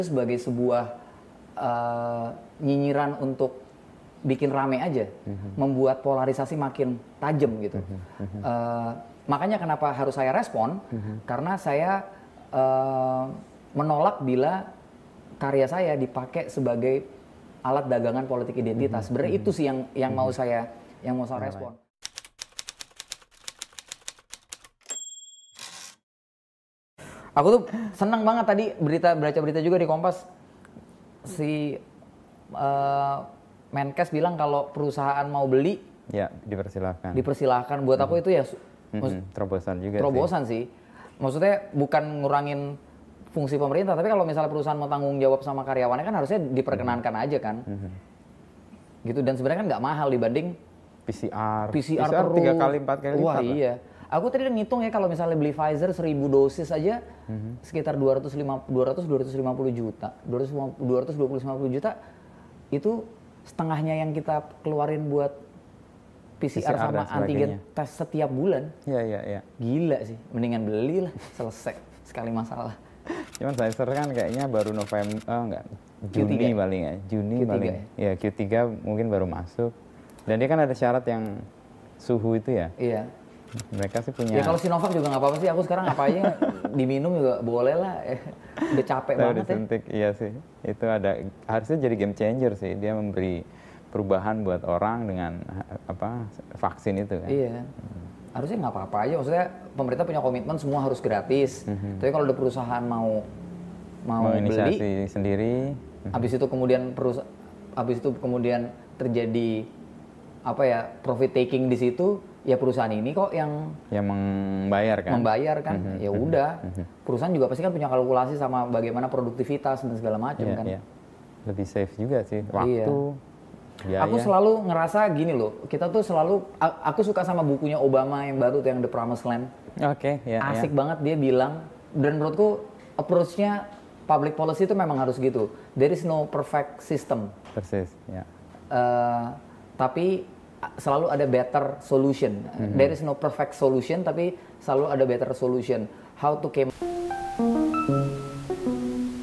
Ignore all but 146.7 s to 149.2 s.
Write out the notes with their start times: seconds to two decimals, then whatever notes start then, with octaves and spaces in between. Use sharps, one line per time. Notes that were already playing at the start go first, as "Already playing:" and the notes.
146.82 F4
147.11 G5
147.39 A#3
147.55 D#4
147.74 E6
147.89 C#3
148.50 F#4
148.66 B3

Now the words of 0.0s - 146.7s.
itu sebagai sebuah uh, nyinyiran untuk bikin rame aja, membuat polarisasi makin tajam gitu. Uh, makanya kenapa harus saya respon? Karena saya uh, menolak bila karya saya dipakai sebagai alat dagangan politik identitas. Sebenarnya itu sih yang yang mau saya yang mau saya respon. Aku tuh senang banget tadi berita baca berita juga di Kompas si uh, Menkes bilang kalau perusahaan mau beli Ya, dipersilahkan. dipersilahkan. Buat aku itu ya su- Mhm, Terobosan juga terobosan sih. Maksudnya bukan ngurangin fungsi pemerintah, tapi kalau misalnya perusahaan mau tanggung jawab sama karyawannya kan harusnya diperkenankan aja kan. Gitu dan sebenarnya kan nggak mahal dibanding. PCR. PCR, terus. tiga kali, empat kali Wah lipat iya. Aku tadi udah ngitung ya kalau misalnya beli Pfizer 1000 dosis aja Mhm. sekitar 250 200 250 juta. 250 250 juta itu setengahnya yang kita keluarin buat PCR, PCR sama antigen tes setiap bulan. Iya, iya, iya. Gila sih, mendingan beli lah, selesai sekali masalah. Cuman Pfizer kan kayaknya baru November, oh enggak, Juni Q3. paling ya. Juni Q3 paling. Ya, Q3 mungkin baru masuk. Dan dia kan ada syarat yang suhu itu ya. Iya. Mereka sih punya Ya kalau Sinovac juga nggak apa-apa sih. Aku sekarang apa aja diminum juga boleh lah. Eh, Udah capek Tahu banget ya. disuntik, iya sih. Itu ada harusnya jadi game changer sih. Dia memberi perubahan buat orang dengan apa vaksin itu kan. Iya. Harusnya nggak apa-apa aja. Maksudnya pemerintah punya komitmen semua harus gratis. Tapi kalau ada perusahaan mau mau Mau beli, sendiri. habis itu kemudian perusahaan, habis itu kemudian terjadi apa ya profit taking di situ, ya perusahaan ini kok yang yang membayar kan. membayar kan. Ya udah. Perusahaan juga pasti kan punya kalkulasi sama bagaimana produktivitas dan segala macam Iya, kan. iya. Lebih safe juga sih. Waktu, biaya. Aku selalu ngerasa gini loh, kita tuh selalu, aku suka sama bukunya Obama yang baru tuh yang The Promised Land. Oke, ya, ya. Asik banget dia bilang, dan menurutku approach-nya public policy itu memang harus gitu. There is no perfect system, Persis, ya. Eh, tapi selalu ada better solution. There is no perfect solution, tapi selalu ada better solution. How to came